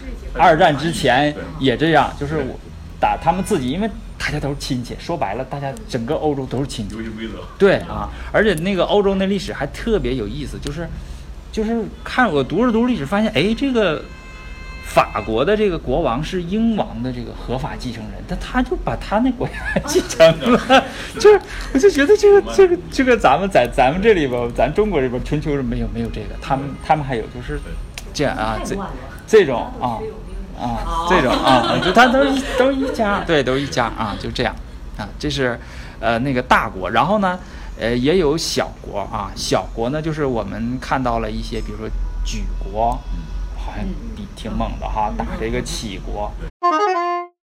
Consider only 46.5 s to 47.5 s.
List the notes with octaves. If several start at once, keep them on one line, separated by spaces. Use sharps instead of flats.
F4
D#4
G#4
F#4
F4